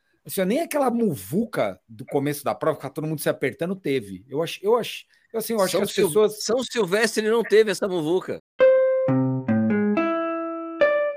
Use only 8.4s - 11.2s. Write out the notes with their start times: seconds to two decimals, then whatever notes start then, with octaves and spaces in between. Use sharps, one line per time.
8.60 C5
9.08 C3
9.48 A2
9.70 G#3
9.97 E4
10.81 D5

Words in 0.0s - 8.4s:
assim, nem aquela muvuca do começo da prova, ficar todo mundo se apertando, teve. Eu acho, eu acho, eu, assim, eu acho São que as Sil... pessoas. São Silvestre não teve essa muvuca.